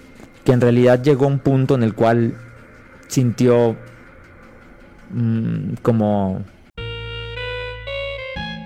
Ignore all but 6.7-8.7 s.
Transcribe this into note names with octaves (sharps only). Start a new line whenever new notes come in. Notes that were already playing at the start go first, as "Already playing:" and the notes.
A1 A#4
B4
C#5
C5
E3 A3 G#5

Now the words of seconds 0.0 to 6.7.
que en realidad llegó a un punto en el cual sintió mm, como